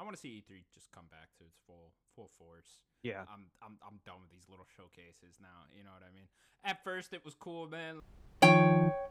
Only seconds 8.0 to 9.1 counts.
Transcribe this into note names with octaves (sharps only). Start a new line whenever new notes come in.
D#3 F3 C#5 G5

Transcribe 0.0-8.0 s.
I want to see E3 just come back to its full full force. Yeah, I'm I'm I'm done with these little showcases now. You know what I mean? At first, it was cool, man.